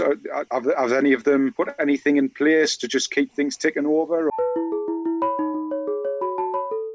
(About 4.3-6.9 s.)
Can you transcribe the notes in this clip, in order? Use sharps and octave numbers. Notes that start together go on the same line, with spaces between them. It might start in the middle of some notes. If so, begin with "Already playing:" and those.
Already playing: A5
B4
E4
G#4
E4
E4
C#5 B5
D#4
D#4
C#5
G#4
C#5
F#4 B5
F#4 A5
C#5 B5
A4